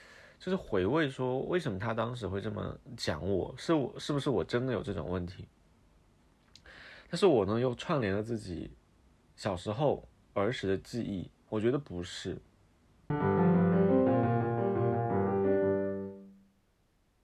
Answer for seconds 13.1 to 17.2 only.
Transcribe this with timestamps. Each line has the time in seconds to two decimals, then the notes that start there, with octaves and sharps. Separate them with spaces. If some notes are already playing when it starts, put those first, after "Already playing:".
Already playing: D3
13.20 G2
13.37 F3
13.54 G2
13.72 G3
13.89 C4
14.06 A#2
14.23 A#2
14.40 A#2
14.58 G3
14.75 A#2
14.92 A#2
15.10 G2
15.27 G4
15.44 D4
15.61 G2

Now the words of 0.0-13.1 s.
就是回味说为什么他当时会这么讲我，是我是不是我真的有这种问题？但是我呢又串联了自己小时候儿时的记忆，我觉得不是，